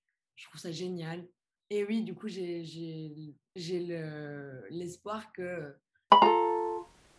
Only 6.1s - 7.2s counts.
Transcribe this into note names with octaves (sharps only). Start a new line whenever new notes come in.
B5
F4 A4 A#5